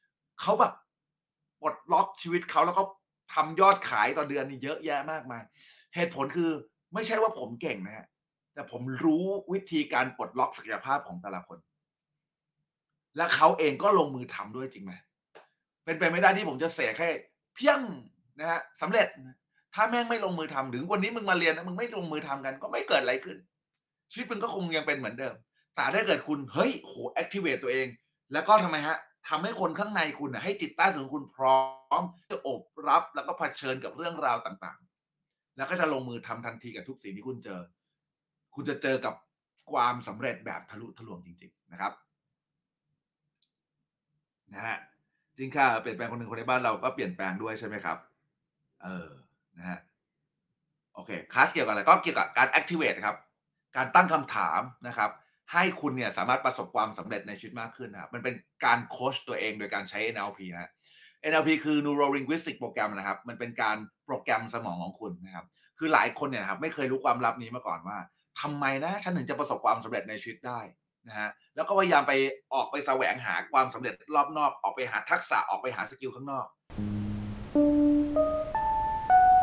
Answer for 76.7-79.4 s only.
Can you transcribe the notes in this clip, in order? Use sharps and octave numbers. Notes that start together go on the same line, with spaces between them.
G#2
D4
D#5
A5
F#5